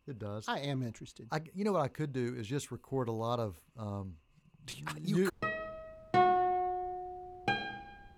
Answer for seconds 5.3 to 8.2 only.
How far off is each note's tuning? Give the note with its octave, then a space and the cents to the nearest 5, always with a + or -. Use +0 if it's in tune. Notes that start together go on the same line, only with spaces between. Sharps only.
D#5 +45
F#4 -30
G5 +45